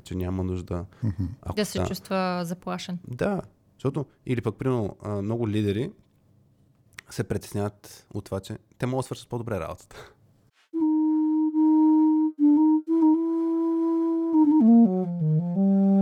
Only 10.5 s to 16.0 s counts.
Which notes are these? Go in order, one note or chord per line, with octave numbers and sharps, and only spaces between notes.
E4
D#4
D#4
D4
D#4
E4
D#4
E4
D#4
D4
D#4
A3
A#3
F#3
F3
D#3
F3
G3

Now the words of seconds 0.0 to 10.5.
че няма нужда. Ако да се стане- чувства заплашен. да, защото, или пък, примерно, много лидери се притесняват от това, че те могат да свършат по-добре работата.